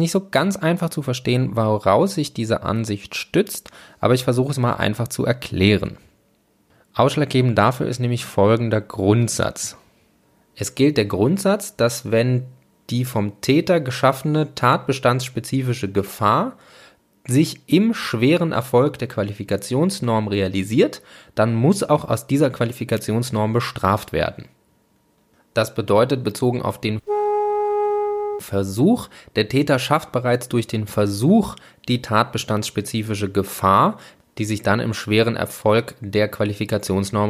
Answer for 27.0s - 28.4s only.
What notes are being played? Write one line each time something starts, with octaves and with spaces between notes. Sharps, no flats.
G#4